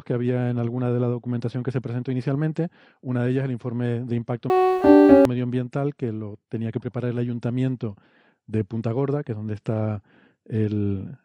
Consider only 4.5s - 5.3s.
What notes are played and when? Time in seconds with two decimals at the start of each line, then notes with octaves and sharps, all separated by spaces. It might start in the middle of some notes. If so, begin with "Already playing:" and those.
Already playing: F#4
4.84 D4 G4
5.09 C#4